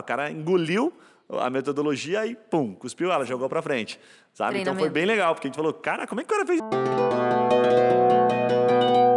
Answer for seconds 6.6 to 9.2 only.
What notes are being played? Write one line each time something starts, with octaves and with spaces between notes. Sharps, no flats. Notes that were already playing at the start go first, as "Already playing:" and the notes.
Already playing: A3
C3 G4
A4
A3
B4
B2
A3
B2 D#5
E5
B2
C5
F#3
A3
B2 D#5
B2 B4
B3 G5
F#5
B3
G5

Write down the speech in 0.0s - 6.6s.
O cara engoliu a metodologia e pum, cuspiu ela, jogou para frente. Sabe? Então foi bem legal, porque a gente falou, cara, como é que o cara fez